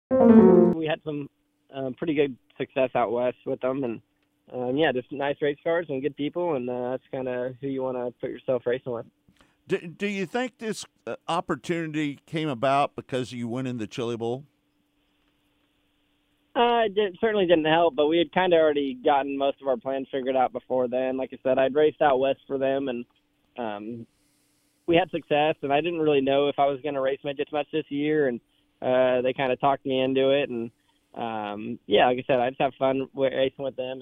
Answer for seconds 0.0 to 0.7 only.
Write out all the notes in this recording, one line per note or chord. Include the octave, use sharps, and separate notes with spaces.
C4
A#3
A3
F#3
F3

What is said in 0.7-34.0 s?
We had some um, pretty good success out west with them, and um, yeah, just nice race cars and good people, and uh, that's kind of who you want to put yourself racing with. Do, do you think this uh, opportunity came about because you went in the Chili Bowl? Uh, it certainly didn't help, but we had kind of already gotten most of our plans figured out before then. Like I said, I'd raced out west for them, and um, we had success. And I didn't really know if I was going to race midgets much this year, and uh, they kind of talked me into it. And um, yeah, like I said, I just have fun racing with them.